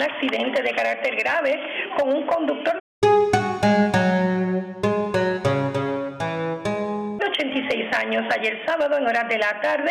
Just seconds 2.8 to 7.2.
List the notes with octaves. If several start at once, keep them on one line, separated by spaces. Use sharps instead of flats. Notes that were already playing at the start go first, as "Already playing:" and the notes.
G#4
F#4
G#3
F#3
G#3
F#3
C#3
C#3
E3
G#3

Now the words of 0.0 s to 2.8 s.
accidente de carácter grave con un conductor